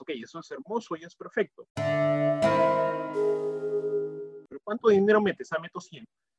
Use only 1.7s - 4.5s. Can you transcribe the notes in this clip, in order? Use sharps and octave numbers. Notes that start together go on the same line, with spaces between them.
D3 E5
D#3 C4 E4
G#4